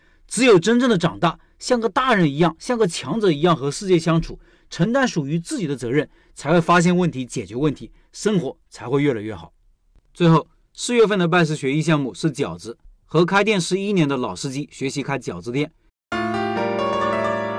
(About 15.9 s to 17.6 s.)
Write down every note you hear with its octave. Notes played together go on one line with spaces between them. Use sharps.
A2 F4
G4
G3 A#4
C#5
C#5
A2 D5
E5
D5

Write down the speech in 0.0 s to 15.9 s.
只有真正的长大，像个大人一样，像个强者一样和世界相处。承担属于自己的责任，才会发现问题、解决问题，生活才会越来越好。最后，四月份的拜师学艺项目是饺子，和开店十一年的老司机学习开饺子店，